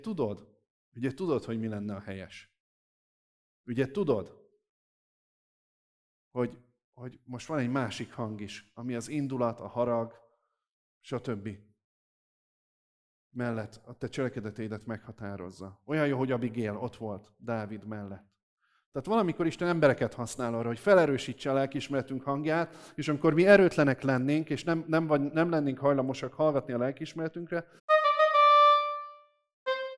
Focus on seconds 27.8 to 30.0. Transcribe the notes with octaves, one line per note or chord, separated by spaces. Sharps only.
D#5
D5
D#5
D5
C5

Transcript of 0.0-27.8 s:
tudod, ugye tudod, hogy mi lenne a helyes. Ugye tudod, hogy, hogy most van egy másik hang is, ami az indulat, a harag, stb. mellett a te cselekedeteidet meghatározza. Olyan jó, hogy Abigail ott volt Dávid mellett. Tehát valamikor Isten embereket használ arra, hogy felerősítse a lelkismeretünk hangját, és amikor mi erőtlenek lennénk, és nem, nem, vagy, nem lennénk hajlamosak hallgatni a lelkismeretünkre,